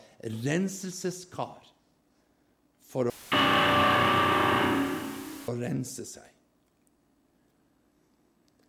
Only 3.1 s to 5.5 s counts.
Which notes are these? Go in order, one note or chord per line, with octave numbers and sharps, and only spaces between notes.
C#4 D#4 F#4 D5